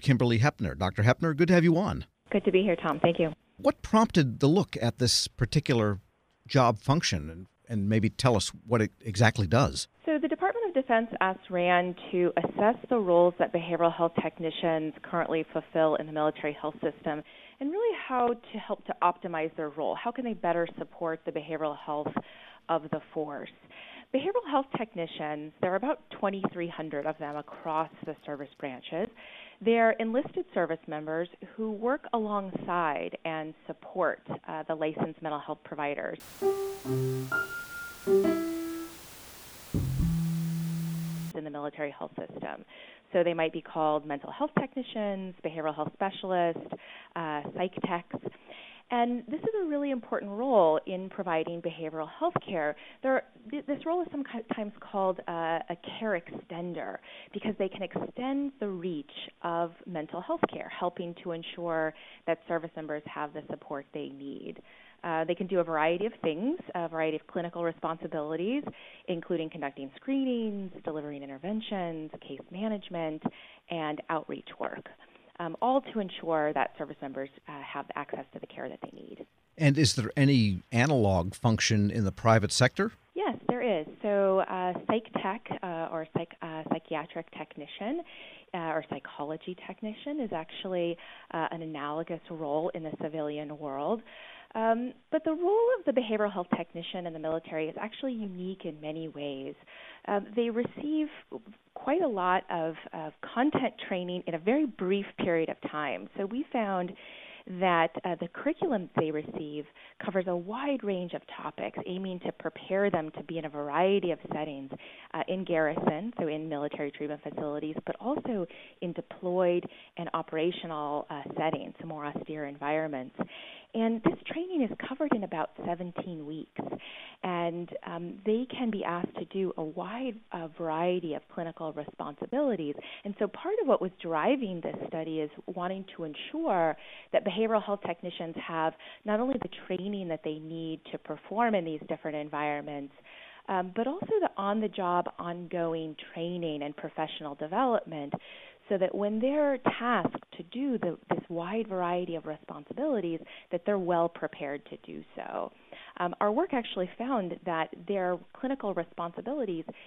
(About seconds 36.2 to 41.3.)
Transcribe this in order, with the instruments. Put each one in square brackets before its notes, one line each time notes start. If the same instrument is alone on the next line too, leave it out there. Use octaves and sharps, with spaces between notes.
[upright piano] G4
C3
F6
G3
E4
[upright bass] F1
E3